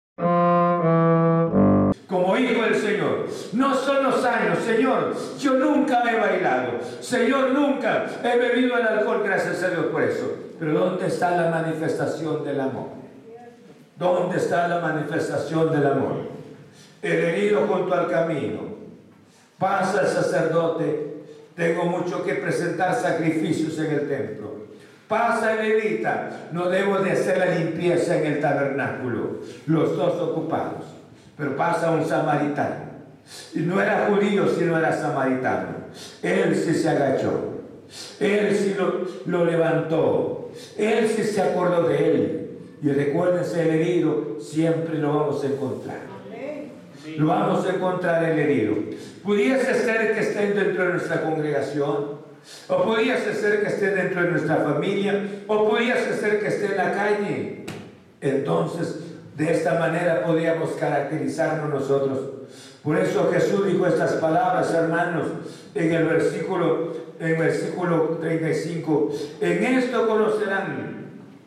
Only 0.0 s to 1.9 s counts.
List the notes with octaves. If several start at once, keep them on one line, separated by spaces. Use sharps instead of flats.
F3
E3
G1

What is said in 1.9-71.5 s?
como hijo del Señor. No son los años, Señor, yo nunca he bailado. Señor, nunca he bebido el alcohol, gracias a Dios por eso. Pero ¿dónde está la manifestación del amor? ¿Dónde está la manifestación del amor? El herido junto al camino. Pasa el sacerdote. Tengo mucho que presentar sacrificios en el templo. Pasa el levita. No debo de hacer la limpieza en el tabernáculo. Los dos ocupados. Pero pasa un samaritano. Y no era judío, sino era samaritano. Él sí se agachó. Él sí lo, levantó. Él sí se acordó de él. Y recuérdense, el herido siempre lo vamos a encontrar. Lo vamos a encontrar el herido. Pudiese ser que esté dentro de nuestra congregación, o pudiese ser que esté dentro de nuestra familia, o pudiese ser que esté en la calle. Entonces, de esta manera podríamos caracterizarnos nosotros. Por eso Jesús dijo estas palabras, hermanos, en el versículo, en versículo 35. En esto conocerán